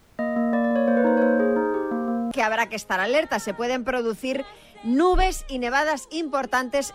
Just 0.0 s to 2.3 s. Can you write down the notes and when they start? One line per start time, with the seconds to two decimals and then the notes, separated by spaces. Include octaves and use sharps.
0.19 A#3 D#5
0.36 A#3
0.53 A#3 D5
0.64 D5
0.71 A#3 C#5
0.88 A#3 C5
0.97 B4
1.04 D#4 C5
1.17 C#5
1.22 A#3 C5
1.40 G#4
1.56 D#4
1.74 G4
1.91 A#3
2.08 A#3